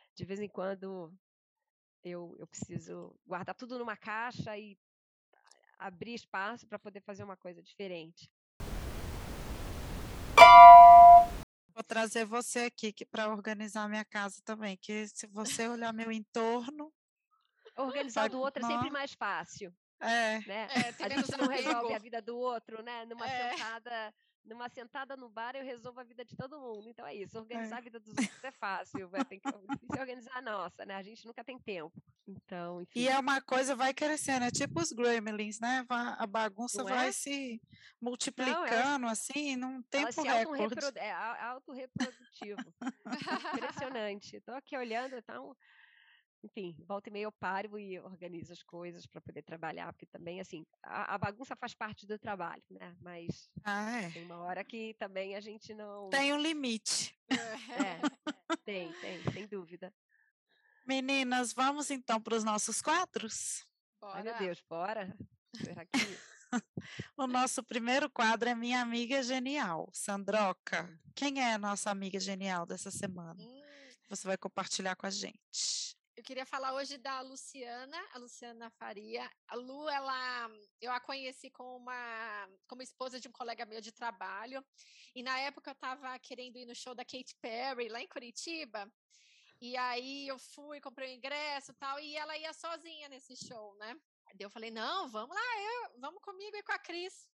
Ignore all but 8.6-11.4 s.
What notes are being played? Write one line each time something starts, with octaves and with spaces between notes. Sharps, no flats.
F5 B5 D6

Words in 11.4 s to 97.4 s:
Vou trazer você aqui para organizar minha casa também, que se você olhar meu entorno. Organizar do outro é sempre mais fácil. É. Né? É, a gente não resolve a vida do outro, né? Numa é. sentada, numa sentada no bar eu resolvo a vida de todo mundo. Então é isso, organizar é. a vida dos outros é fácil, tem que difícil organizar a nossa, né? A gente nunca tem tempo. Então, enfim. E é uma coisa vai crescendo, é tipo os gremlins, né? A bagunça vai é? se multiplicando não, assim, num tempo recorde. É autorreprodutivo. Impressionante. Estou aqui olhando, então enfim, volta e meia eu paro e organizo as coisas para poder trabalhar, porque também, assim, a, a, bagunça faz parte do trabalho, né? Mas ah, é. tem uma hora que também a gente não. Tem um limite. É, tem, tem, sem dúvida. Meninas, vamos então para os nossos quadros? Bora. Ai, meu Deus, bora. O nosso primeiro quadro é Minha Amiga Genial, Sandroca. Quem é a nossa amiga genial dessa semana? Hum. Você vai compartilhar com a gente. Eu queria falar hoje da Luciana, a Luciana Faria. A Lu, ela, eu a conheci como uma, como esposa de um colega meu de trabalho. E na época eu estava querendo ir no show da Katy Perry lá em Curitiba. E aí eu fui, comprei o ingresso, tal, e ela ia sozinha nesse show, né? Daí eu falei, não, vamos lá, eu, vamos comigo e com a Cris,